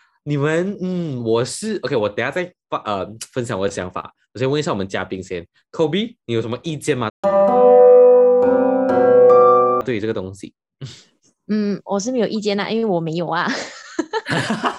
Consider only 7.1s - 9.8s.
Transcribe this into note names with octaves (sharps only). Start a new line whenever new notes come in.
G3
B3
C3
B2
D6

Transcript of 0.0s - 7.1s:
你们嗯，我是 OK，我等下再发呃分享我的想法。我先问一下我们嘉宾先，Kobe，你有什么意见吗？